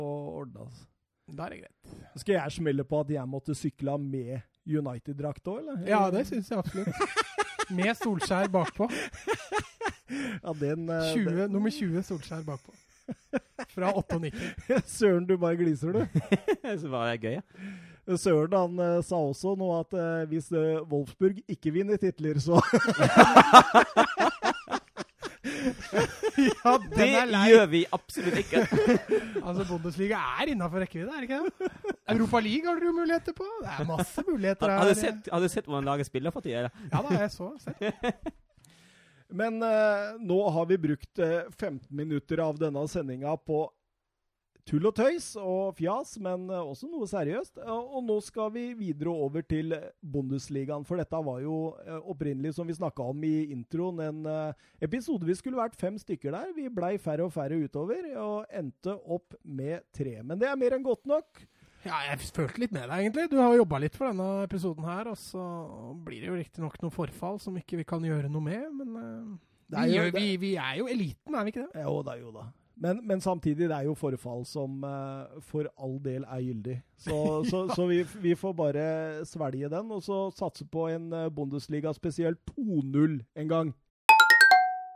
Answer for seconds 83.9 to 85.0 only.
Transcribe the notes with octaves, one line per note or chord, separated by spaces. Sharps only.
A5
F6
A#6
G6
F#5